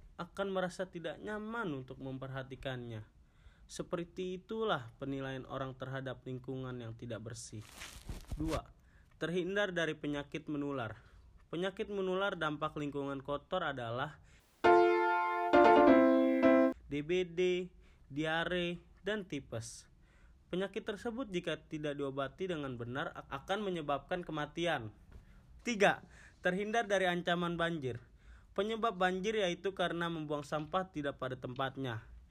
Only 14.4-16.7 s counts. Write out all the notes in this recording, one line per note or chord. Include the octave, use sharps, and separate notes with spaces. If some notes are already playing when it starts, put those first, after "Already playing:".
F4 A4
D4 F4
F4 A4
D4 F4
C4 E4
C4 E4